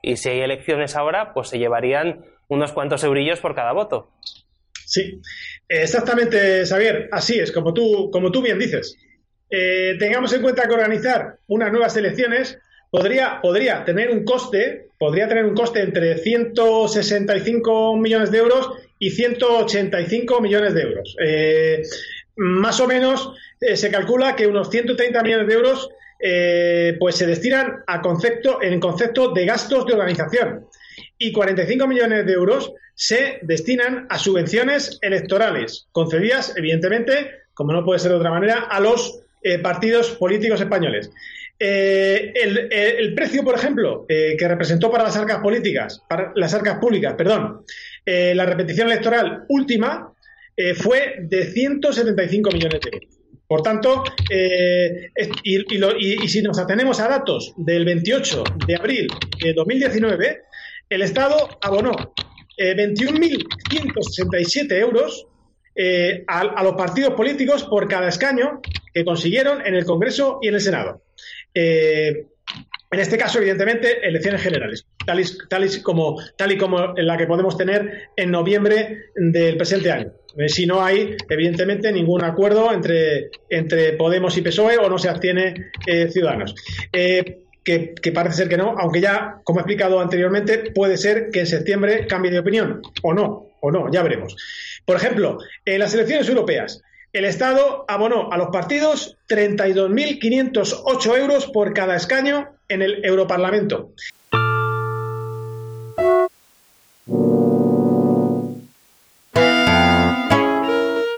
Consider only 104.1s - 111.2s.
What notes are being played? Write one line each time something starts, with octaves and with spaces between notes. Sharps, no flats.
A#2 A4 D6 F6
F#4 E5
A#2 D3 F#3 A#3 B3
E3 B3 F5
F2
C#4 E4 G#4
A#4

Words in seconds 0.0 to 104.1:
Y si hay elecciones ahora, pues se llevarían unos cuantos eurillos por cada voto. Sí, exactamente, Xavier. Así es, como tú, como tú bien dices. Eh, tengamos en cuenta que organizar unas nuevas elecciones podría, podría tener un coste, podría tener un coste entre 165 millones de euros y 185 millones de euros. Eh, más o menos eh, se calcula que unos 130 millones de euros eh, pues se destinan a concepto, en concepto de gastos de organización y 45 millones de euros se destinan a subvenciones electorales, concedidas, evidentemente, como no puede ser de otra manera, a los partidos políticos españoles. el, precio, por ejemplo, que representó para las arcas políticas, para las arcas públicas, perdón, la repetición electoral última eh, fue de 175 millones de euros. Por tanto, eh, y, si nos atenemos a datos del 28 de abril de 2019, el Estado abonó 21.167 eh, euros eh, a, los partidos políticos por cada escaño que consiguieron en el Congreso y en el Senado. Eh, en este caso, evidentemente, elecciones generales, tal y, tal, y como, tal y como la que podemos tener en noviembre del presente año. Eh, si no hay, evidentemente, ningún acuerdo entre, entre Podemos y PSOE o no se abstiene Ciudadanos. Que, que, parece ser que no, aunque ya, como he explicado anteriormente, puede ser que en septiembre cambie de opinión, o no, o no, ya veremos. Por ejemplo, en las elecciones europeas, el Estado abonó a los partidos 32.508 euros por cada escaño en el Europarlamento.